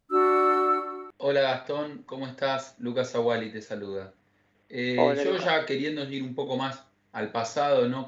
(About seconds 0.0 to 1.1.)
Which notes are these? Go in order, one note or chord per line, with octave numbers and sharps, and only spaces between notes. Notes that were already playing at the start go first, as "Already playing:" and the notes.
D4 F#4 E6